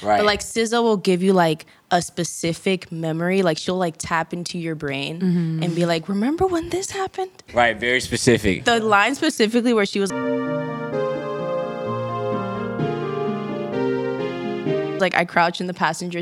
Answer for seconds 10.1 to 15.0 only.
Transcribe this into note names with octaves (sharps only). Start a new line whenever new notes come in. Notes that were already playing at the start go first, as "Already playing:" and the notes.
Already playing: C3 A#4 D5
C3
D#3
A#3
D3 G#4 C5
D4
F3
A#3
A#2
F4
G3
A#3
D3 F4 G#4
G4
G#3
D4
C3 G4 A#4
C4
F3 F4 G#4
G#3
D3 D#4 G4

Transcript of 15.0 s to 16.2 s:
like, I crouch in the passenger